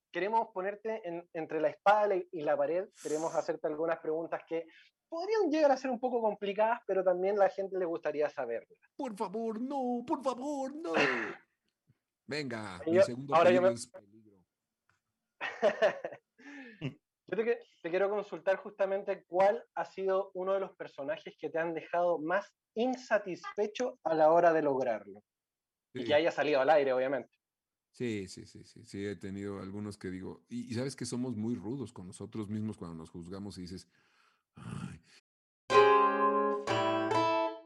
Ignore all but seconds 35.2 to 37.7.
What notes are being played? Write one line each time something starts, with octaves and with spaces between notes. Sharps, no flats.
G#3 C#4 G4 C5
A2 G3 E4
E4 A4